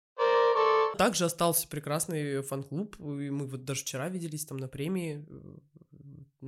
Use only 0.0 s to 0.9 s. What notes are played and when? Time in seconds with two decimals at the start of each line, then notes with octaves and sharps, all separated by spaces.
0.19 A#4 C5 D5
0.55 A4 D5 C6 C#6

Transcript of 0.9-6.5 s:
также остался прекрасный фан-клуб. И мы вот даже вчера виделись там на премии. Ну,